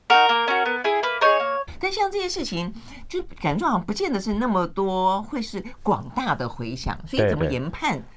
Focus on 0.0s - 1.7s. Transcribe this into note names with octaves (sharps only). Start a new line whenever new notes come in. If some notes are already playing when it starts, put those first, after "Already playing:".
D#4 F#4 A#4
A#3
C#4 F#4
B3
E4 G#4
A#3 B4
D#4 G#4 A#4 C#5
A#3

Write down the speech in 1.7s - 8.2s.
但像这些事情，就感觉好像不见得是那么多，会是广大的回响，所以怎么研判？